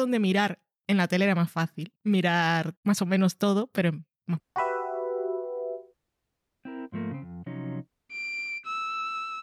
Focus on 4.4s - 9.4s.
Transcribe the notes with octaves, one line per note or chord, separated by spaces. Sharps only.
F#4 G4 B4 E5
C4 E4 A#4
G#2 F3 A3 A#3
C#3 C4
F2
C3 F3 F#3 C#4 D#4
D7
E6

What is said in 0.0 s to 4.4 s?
dónde mirar. En la tele era más fácil mirar más o menos todo, pero más